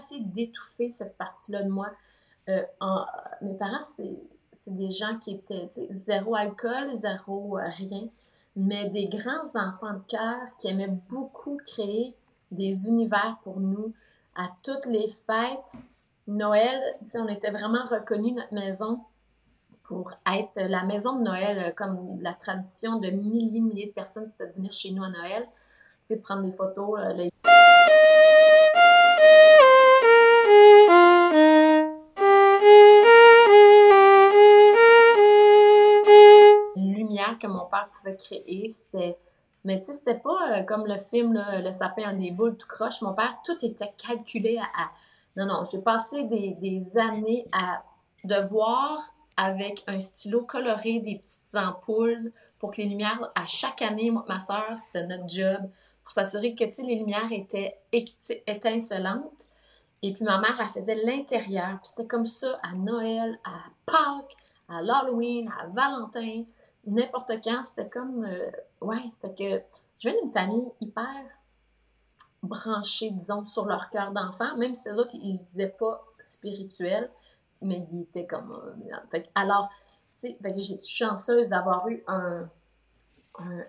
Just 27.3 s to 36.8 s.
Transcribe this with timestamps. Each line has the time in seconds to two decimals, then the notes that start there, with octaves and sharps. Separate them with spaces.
27.47 F5
27.90 D#5
28.76 F5
29.20 D#5
29.62 C5
30.05 A#4
30.48 G#4
30.90 F4
31.34 D#4
32.20 G4
32.63 G#4
33.06 A#4
33.49 G#4
33.91 G4
34.34 G#4
34.76 A#4
35.19 G#4
36.06 G#4